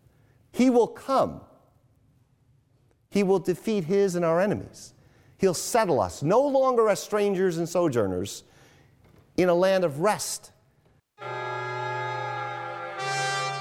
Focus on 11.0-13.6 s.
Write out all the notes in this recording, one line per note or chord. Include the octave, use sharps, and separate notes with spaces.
B2 F3 G3 G#4
C#3 G4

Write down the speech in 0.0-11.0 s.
he will come. He will defeat his and our enemies. He'll settle us no longer as strangers and sojourners in a land of rest